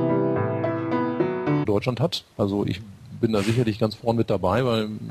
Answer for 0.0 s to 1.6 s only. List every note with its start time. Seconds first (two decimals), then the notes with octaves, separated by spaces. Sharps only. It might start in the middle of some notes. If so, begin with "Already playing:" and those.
Already playing: C3 E3 B3
0.09 G3
0.36 A2
0.64 E4
0.91 B3
1.20 F#3
1.46 D3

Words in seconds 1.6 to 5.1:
Deutschland hat, also ich bin da sicherlich ganz vorn mit dabei, weil